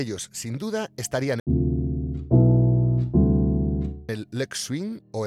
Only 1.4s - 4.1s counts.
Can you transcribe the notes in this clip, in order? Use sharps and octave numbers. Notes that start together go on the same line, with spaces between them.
D2 C3 F3
B1 B2 B3 E4
D2 C3 E3 G3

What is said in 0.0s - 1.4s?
ellos, sin duda, estarían